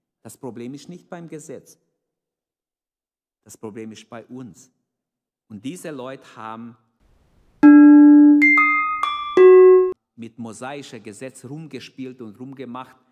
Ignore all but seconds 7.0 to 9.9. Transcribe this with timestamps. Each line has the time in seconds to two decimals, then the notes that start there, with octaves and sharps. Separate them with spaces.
7.63 D4
8.42 C7
8.58 D#6
9.03 D6
9.37 F#4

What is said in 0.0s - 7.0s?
Das Problem ist nicht beim Gesetz. Das Problem ist bei uns. Und diese Leute haben